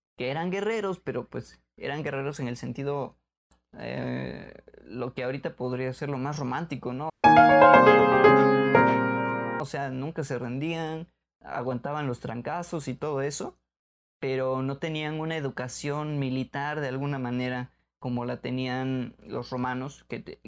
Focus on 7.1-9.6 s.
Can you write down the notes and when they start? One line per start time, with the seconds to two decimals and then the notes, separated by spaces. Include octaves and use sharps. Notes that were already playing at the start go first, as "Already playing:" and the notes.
7.24 D#3 A#3 G#5
7.37 F5
7.49 C#5
7.62 C5
7.74 C3 G3 A#3 C5
7.86 G#4
7.99 G#4
8.12 G4
8.24 C#3 G#3 C4 G#4
8.74 A#2 G3 C4 A#4